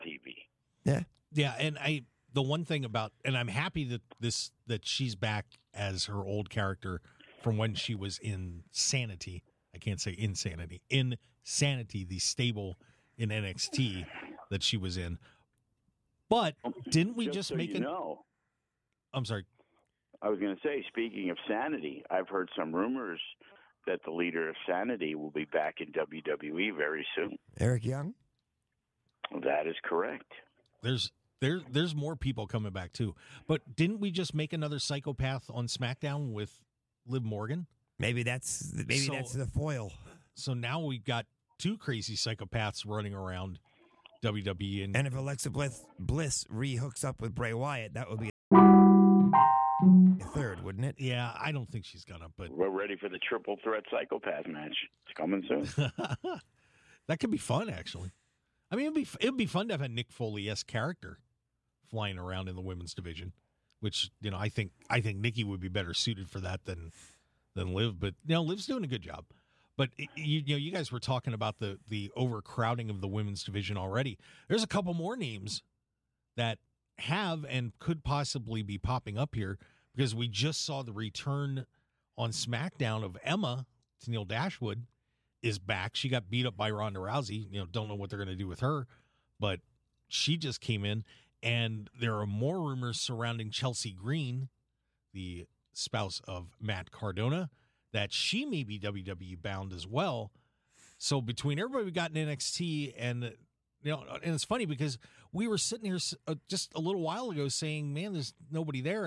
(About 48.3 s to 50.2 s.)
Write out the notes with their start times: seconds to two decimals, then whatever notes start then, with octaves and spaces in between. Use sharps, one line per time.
48.52 G3 E4 F#4 F#5 B5 D6
49.33 G5 A#5 C6
49.82 F#3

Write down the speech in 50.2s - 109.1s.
a third, wouldn't it? yeah, I don't think she's gonna, but We're ready for the triple threat psychopath match. It's coming soon. that could be fun actually. I mean, it'd be it'd be fun to have a Mick Foley esque character flying around in the women's division, which you know I think I think Nikki would be better suited for that than than Liv. But you know, Liv's doing a good job. But you, you know, you guys were talking about the the overcrowding of the women's division already. There's a couple more names that have and could possibly be popping up here because we just saw the return on SmackDown of Emma Neil Dashwood is back. She got beat up by Ronda Rousey. You know, don't know what they're going to do with her, but she just came in, and there are more rumors surrounding Chelsea Green, the spouse of Matt Cardona, that she may be WWE bound as well. So between everybody we got in NXT and you know, and it's funny because we were sitting here uh, just a little while ago saying, "Man, there's nobody there,"